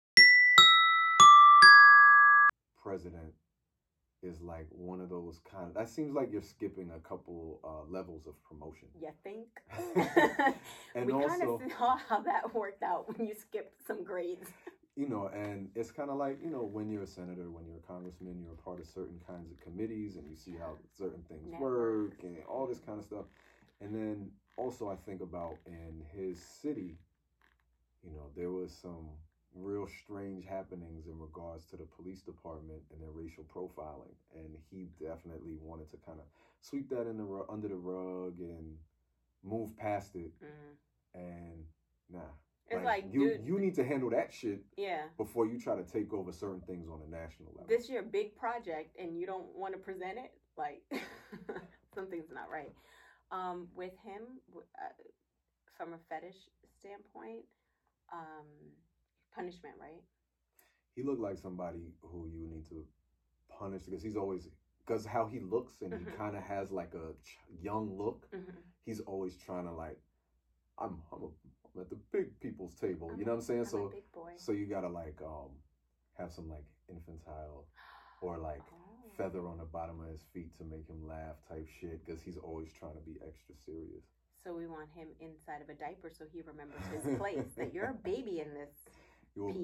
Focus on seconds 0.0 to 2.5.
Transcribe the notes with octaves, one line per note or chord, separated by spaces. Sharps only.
B6
E6
D6
G#6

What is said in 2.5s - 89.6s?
president is like one of those kind of. That seems like you're skipping a couple uh, levels of promotion. You think? And we kind also- of saw how that worked out when you skipped some grades. you know, and it's kind of like, you know, when you're a senator, when you're a congressman, you're a part of certain kinds of committees and you see how certain things Networks. work and all this kind of stuff. And then also, I think about in his city, you know, there was some real strange happenings in regards to the police department and their racial profiling. And he definitely wanted to kind of sweep that in the under the rug and move past it. Mm. And nah. It's like, you, dude, you need to handle that shit yeah, before you try to take over certain things on a national level. this your big project and you don't want to present it. Like something's not right. Um, with him, uh, from a fetish standpoint, um, punishment, right? he looked like somebody who you need to punish because he's always because how he looks and he Mhm. kind of has like a ch- young look. hmm He's always trying to like, I'm I'm, a, I'm at the big people's table. I'm you know what I'm saying? A So so you gotta like um have some like infantile or like Oh. feather on the bottom of his feet to make him laugh type shit because he's always trying to be extra serious. So we want him inside of a diaper so he remembers his place. that you're a baby in this. You're a Pete.